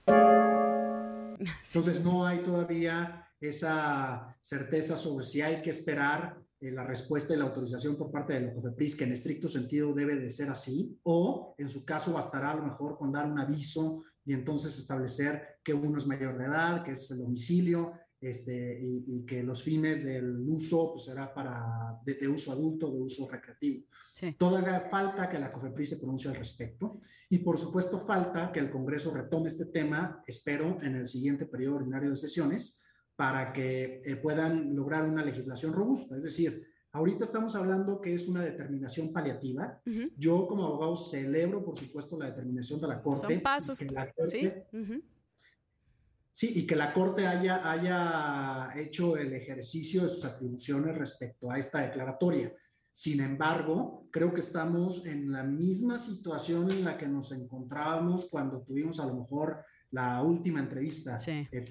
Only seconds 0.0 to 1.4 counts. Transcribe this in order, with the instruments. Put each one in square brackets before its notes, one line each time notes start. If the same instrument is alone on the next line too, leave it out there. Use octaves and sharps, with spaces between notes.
[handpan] A3 G#4 C#5 D5 F5